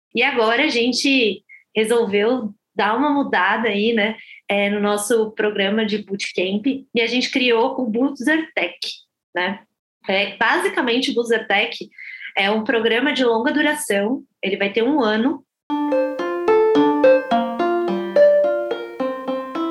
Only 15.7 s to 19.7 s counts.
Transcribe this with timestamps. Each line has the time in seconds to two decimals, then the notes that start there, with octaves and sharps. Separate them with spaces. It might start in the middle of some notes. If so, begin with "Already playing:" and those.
Already playing: D4
15.92 C5
16.19 F4
16.48 A4
16.75 D4
17.04 C5
17.31 A#3
17.59 F4
17.88 G3
18.16 D5
18.44 F4
18.71 A#4
19.00 C4
19.28 C4
19.55 E4